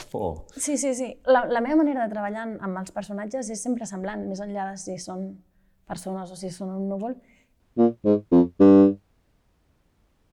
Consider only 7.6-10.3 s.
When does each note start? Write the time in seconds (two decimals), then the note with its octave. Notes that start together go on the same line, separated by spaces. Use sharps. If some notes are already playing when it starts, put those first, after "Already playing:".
7.78 A#2
8.05 G#2
8.32 F2
8.60 G2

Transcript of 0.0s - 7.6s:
Oh. Sí, sí, sí. La, la meva manera de treballar amb els personatges és sempre semblant, més enllà de si són persones o si són un núvol,